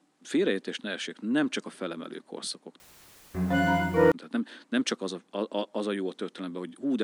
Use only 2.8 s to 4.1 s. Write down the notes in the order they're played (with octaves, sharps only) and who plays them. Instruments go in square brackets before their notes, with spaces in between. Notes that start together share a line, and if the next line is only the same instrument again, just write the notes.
[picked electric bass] F2 F#3
[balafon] E3 C#4 C5 [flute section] F5 F#6
[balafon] D#4 A#5 B5
[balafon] E3 E4 [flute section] D4 A#4 B4